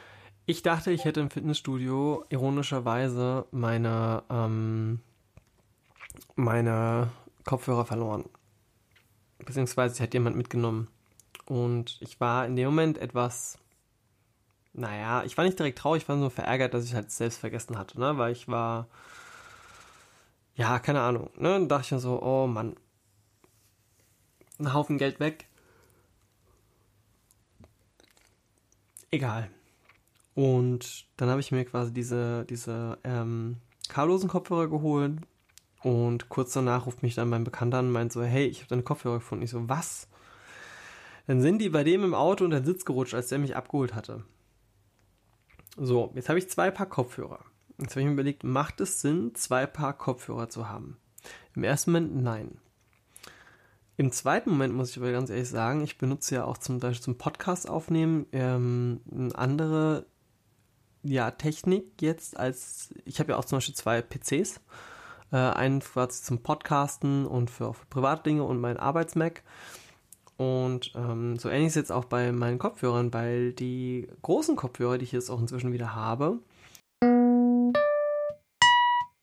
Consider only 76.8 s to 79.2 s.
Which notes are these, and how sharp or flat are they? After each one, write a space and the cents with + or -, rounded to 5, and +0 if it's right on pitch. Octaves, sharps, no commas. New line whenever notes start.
B3 -30
D5 +5
B5 -30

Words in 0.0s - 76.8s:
Ich dachte, ich hätte im Fitnessstudio ironischerweise meine, ähm, meine Kopfhörer verloren. Beziehungsweise sie hat jemand mitgenommen. Und ich war in dem Moment etwas, naja, ich war nicht direkt traurig, ich war nur verärgert, dass ich halt selbst vergessen hatte, ne? Weil ich war, ja, keine Ahnung, ne? Dann dachte ich mir so, oh Mann, ein Haufen Geld weg. Egal. Und dann habe ich mir quasi diese, diese ähm, kabellosen Kopfhörer geholt. Und kurz danach ruft mich dann mein Bekannter an und meint so, hey, ich habe deine Kopfhörer gefunden. Ich so, was? Dann sind die bei dem im Auto unter den Sitz gerutscht, als der mich abgeholt hatte. So, jetzt habe ich zwei Paar Kopfhörer. Jetzt habe ich mir überlegt, macht es Sinn, zwei Paar Kopfhörer zu haben? Im ersten Moment nein. Im zweiten Moment muss ich aber ganz ehrlich sagen, ich benutze ja auch zum Beispiel zum Podcast aufnehmen ähm, eine andere ja, Technik jetzt als ich habe ja auch zum Beispiel zwei PCs Äh, einen quasi zum Podcasten und für, für Privatdinge und mein Arbeitsmac. Und ähm, so ähnlich ist jetzt auch bei meinen Kopfhörern, weil die großen Kopfhörer, die ich jetzt auch inzwischen wieder habe,